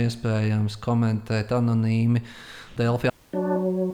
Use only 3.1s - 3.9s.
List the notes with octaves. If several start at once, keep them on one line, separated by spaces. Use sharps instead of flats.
F#3 D4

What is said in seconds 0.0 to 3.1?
iespējams komentēt anonīmi. Delfī